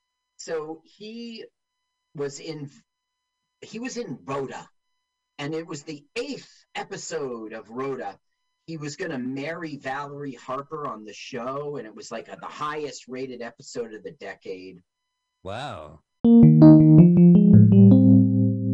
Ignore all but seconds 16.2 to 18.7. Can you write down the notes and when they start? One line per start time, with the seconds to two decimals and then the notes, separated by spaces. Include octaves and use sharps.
16.25 A#3
16.43 D#3
16.62 D#4
16.80 D#3
16.98 F3
17.17 F3
17.35 G#3
17.53 A2
17.72 G3
17.91 C4